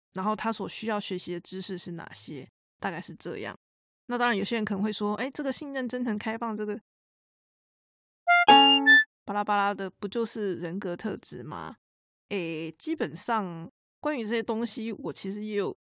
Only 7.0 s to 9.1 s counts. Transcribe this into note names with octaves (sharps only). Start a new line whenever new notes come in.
F5
C#4 A4 G#5 F7
A6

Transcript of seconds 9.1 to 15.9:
巴拉巴拉的，不就是人格特质吗？”诶，基本上关于这些东西，我其实也有